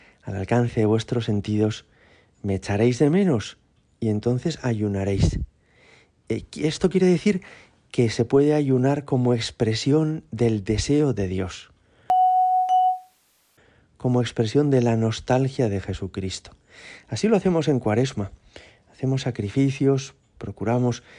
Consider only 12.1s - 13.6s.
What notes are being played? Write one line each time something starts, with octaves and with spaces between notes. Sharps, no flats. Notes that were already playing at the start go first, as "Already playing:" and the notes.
Already playing: F#5
F#5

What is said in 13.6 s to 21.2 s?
como expresión de la nostalgia de Jesucristo. Así lo hacemos en Cuaresma. Hacemos sacrificios, procuramos